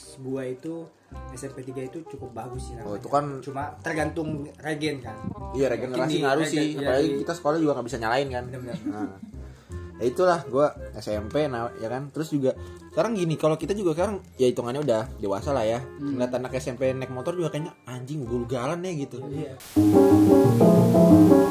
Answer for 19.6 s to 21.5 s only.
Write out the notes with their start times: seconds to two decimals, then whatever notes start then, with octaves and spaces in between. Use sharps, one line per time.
19.76 G#2
19.93 G3 C#4
20.11 G#2
20.26 G3 C#4
20.44 A#2
20.60 F3 G#3 E4
20.77 A#2
20.94 F3 G#3 E4
21.10 G#2
21.27 G3 C#4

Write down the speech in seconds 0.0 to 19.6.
gua itu SMP 3 itu cukup bagus sih namanya. Oh, itu kan- cuma tergantung regen kan Iya regenerasi Mungkin di- ngaruh regen- sih. iya, Apalagi di- kita sekolah juga nggak bisa nyalain kan. Bener-bener. Nah. Ya itulah gue SMP nah ya kan terus juga sekarang gini kalau kita juga sekarang ya hitungannya udah dewasa lah ya ngeliat anak SMP naik motor juga kayaknya anjing ugal-ugalan ya gitu Iya.